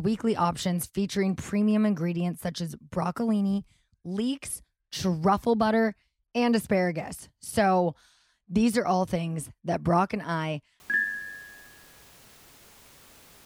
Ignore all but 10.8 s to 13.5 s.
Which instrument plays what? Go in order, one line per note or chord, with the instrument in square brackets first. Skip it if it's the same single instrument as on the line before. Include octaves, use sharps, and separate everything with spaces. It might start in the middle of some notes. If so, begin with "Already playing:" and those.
[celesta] G#6 A6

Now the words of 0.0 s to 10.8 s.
weekly options featuring premium ingredients such as broccolini, leeks, truffle butter, and asparagus. So these are all things that Brock and I